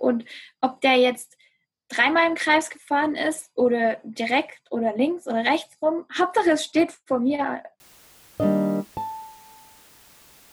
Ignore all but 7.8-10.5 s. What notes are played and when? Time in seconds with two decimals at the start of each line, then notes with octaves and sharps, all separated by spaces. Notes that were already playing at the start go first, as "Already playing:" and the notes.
8.40 D#3 G3 A3 A#3 D4 D#5
8.97 A5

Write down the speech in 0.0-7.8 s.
Und ob der jetzt dreimal im Kreis gefahren ist oder direkt oder links oder rechts rum. Hauptsache es steht vor mir,